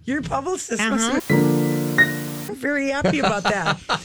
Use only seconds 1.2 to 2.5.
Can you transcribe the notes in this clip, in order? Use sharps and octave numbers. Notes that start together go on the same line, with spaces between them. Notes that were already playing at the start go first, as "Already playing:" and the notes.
D3 F3 A#3 D4 B6
A#6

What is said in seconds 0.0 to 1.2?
Your publicist must Uh-huh.